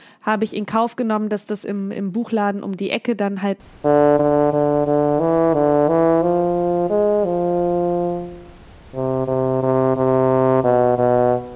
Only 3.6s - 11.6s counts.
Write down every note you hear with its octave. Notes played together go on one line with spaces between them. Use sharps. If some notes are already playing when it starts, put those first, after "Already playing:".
D3
D3
D3
D3
E3
D3
E3
F3
G#3
F3
C3
C3
C3
C3
B2
B2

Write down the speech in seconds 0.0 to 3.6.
habe ich in Kauf genommen, dass das im, im Buchladen um die Ecke dann halt